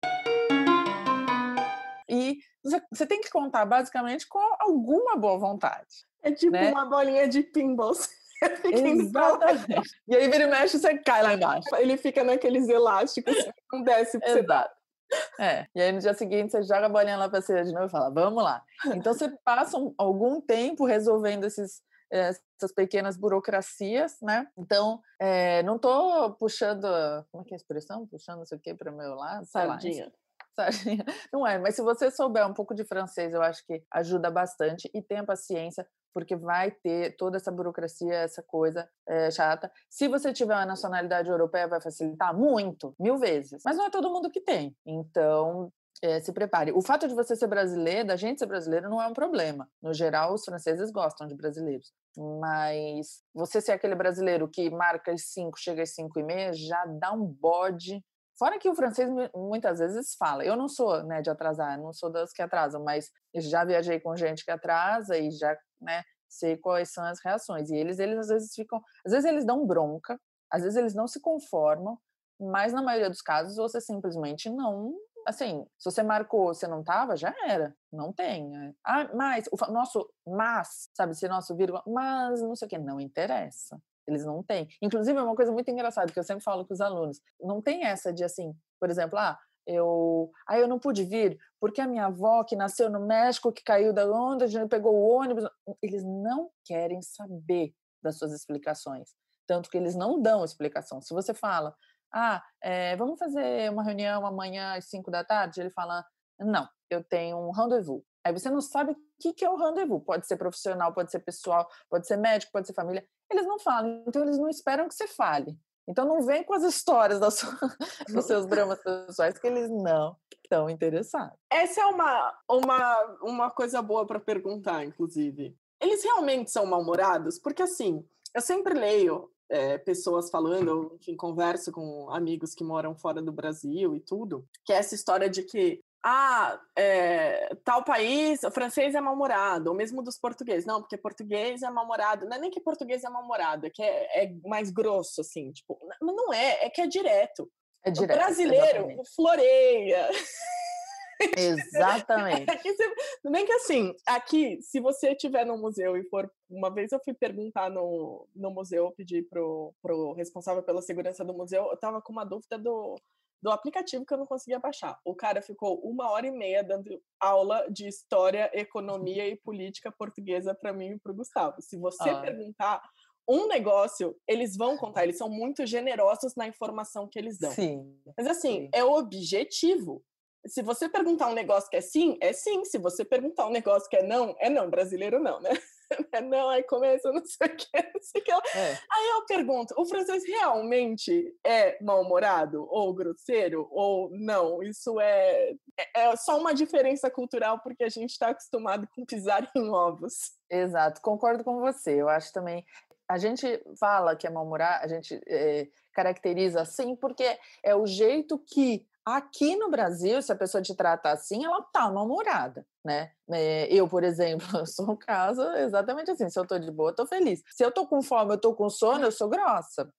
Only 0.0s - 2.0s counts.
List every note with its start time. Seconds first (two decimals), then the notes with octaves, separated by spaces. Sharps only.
0.03 F#5
0.26 A#4
0.50 C#4
0.67 F4
0.86 G3
1.06 C4
1.28 B3
1.57 G5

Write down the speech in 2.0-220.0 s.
E você, você tem que contar basicamente com alguma boa vontade. É tipo né? uma bolinha de pinball. Exatamente. E aí vira e mexe, você cai lá embaixo. Ele fica naqueles elásticos, não desce pra você. É, e aí no dia seguinte você joga a bolinha lá pra cima de novo e fala, vamos lá. Então você passa um, algum tempo resolvendo esses, eh, essas pequenas burocracias, né? Então, é, não tô puxando, como é que é a expressão? Puxando não sei o que para o meu lado? Sardinha. Sardinha. Não é, mas se você souber um pouco de francês, eu acho que ajuda bastante e tenha paciência porque vai ter toda essa burocracia, essa coisa é, chata. Se você tiver uma nacionalidade europeia, vai facilitar muito, mil vezes. Mas não é todo mundo que tem. Então, é, se prepare. O fato de você ser brasileiro, da gente ser brasileiro, não é um problema. No geral, os franceses gostam de brasileiros. Mas você ser aquele brasileiro que marca as 5, chega às 5 e meia, já dá um bode Fora que o francês muitas vezes fala. Eu não sou né, de atrasar, não sou das que atrasam, mas já viajei com gente que atrasa e já né, sei quais são as reações. E eles, eles às vezes ficam. Às vezes eles dão bronca, às vezes eles não se conformam, mas na maioria dos casos você simplesmente não. Assim, se você marcou, você não tava, já era. Não tem. Né? Ah, mas, o nosso mas, sabe, se nosso vírgula, mas não sei o que, não interessa. Eles não têm. Inclusive, é uma coisa muito engraçada que eu sempre falo com os alunos. Não tem essa de assim, por exemplo, ah, eu, ah, eu não pude vir porque a minha avó que nasceu no México, que caiu da onda, pegou o ônibus. Eles não querem saber das suas explicações. Tanto que eles não dão explicação. Se você fala, ah, é, vamos fazer uma reunião amanhã às 5 da tarde, ele fala, não, eu tenho um rendezvous. Aí você não sabe o que, que é o rendezvous. Pode ser profissional, pode ser pessoal, pode ser médico, pode ser família eles não falam, então eles não esperam que você fale. Então não vem com as histórias sua, dos seus dramas pessoais que eles não estão interessados. Essa é uma, uma, uma coisa boa para perguntar, inclusive. Eles realmente são mal-humorados? Porque assim, eu sempre leio é, pessoas falando, enfim, converso com amigos que moram fora do Brasil e tudo, que é essa história de que ah, é, tal país, o francês é mal-humorado, ou mesmo dos portugueses. Não, porque português é mal-humorado. Não é nem que português é mal-humorado, é que é, é, mais grosso, assim. Tipo, mas não é, é que é direto. É direto. O brasileiro exatamente. floreia. Exatamente. Nem que assim, aqui, se você estiver no museu e for. Uma vez eu fui perguntar no, no museu, pedi pro, pro responsável pela segurança do museu, eu tava com uma dúvida do do aplicativo que eu não conseguia baixar. O cara ficou uma hora e meia dando aula de história, economia e política portuguesa para mim e para o Gustavo. Se você ah. perguntar um negócio, eles vão contar, eles são muito generosos na informação que eles dão. Sim. Mas assim, sim. é objetivo. Se você perguntar um negócio que é sim, é sim. Se você perguntar um negócio que é não, é não. Brasileiro não, né? Não, aí começa não sei o que, não sei o que. É. Aí eu pergunto, o francês realmente é mal-humorado ou grosseiro ou não? Isso é, é, é só uma diferença cultural porque a gente está acostumado com pisar em ovos. Exato, concordo com você. Eu acho também a gente fala que é mal-humorado, a gente é, caracteriza assim porque é o jeito que Aqui no Brasil, se a pessoa te trata assim, ela tá mal-humorada, né? É, eu, por exemplo, sou um caso exatamente assim. Se eu tô de boa, eu tô feliz. Se eu tô com fome, eu tô com sono, eu sou grossa.